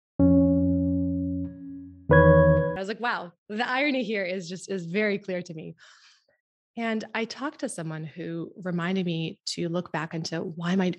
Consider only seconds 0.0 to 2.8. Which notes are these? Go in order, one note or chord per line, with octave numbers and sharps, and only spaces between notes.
F2 C#4
E2 D#3 B4 C#5 G#6